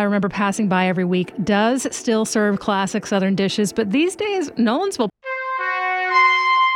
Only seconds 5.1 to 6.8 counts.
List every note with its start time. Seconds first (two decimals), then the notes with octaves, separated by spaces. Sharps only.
5.25 C5
5.59 F#4
6.10 C6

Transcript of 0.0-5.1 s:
remember passing by every week does still serve classic Southern dishes, but these days, Nolensville